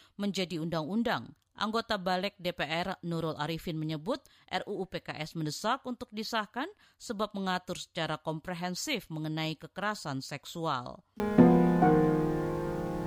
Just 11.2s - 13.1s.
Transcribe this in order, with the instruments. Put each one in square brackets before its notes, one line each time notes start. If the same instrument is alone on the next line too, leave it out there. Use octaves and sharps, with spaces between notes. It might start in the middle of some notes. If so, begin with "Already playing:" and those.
Already playing: [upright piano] G#3 A#3
[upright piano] F3 [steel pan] B3
[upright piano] D#3 [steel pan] F#5